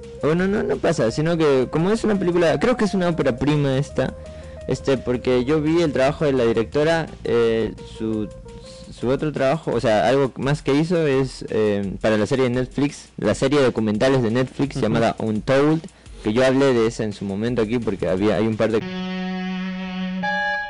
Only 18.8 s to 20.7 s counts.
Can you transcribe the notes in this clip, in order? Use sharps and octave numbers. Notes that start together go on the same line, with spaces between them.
F#3
D5 G#5